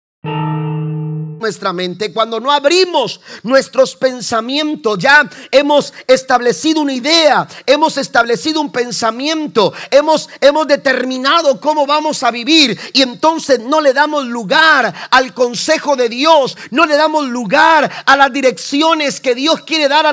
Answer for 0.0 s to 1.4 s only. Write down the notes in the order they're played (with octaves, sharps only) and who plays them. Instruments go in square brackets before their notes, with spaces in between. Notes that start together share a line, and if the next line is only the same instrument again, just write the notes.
[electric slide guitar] D#3 A4 A#5